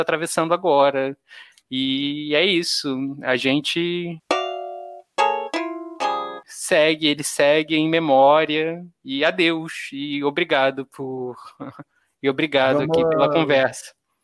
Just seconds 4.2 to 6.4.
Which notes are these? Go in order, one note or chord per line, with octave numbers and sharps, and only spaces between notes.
F#4 D5 E5 F5
A#3 G#4 A4 C#5
E4 F4
C#3 F3 G3 G#4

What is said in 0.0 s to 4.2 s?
atravessando agora. E é isso, a gente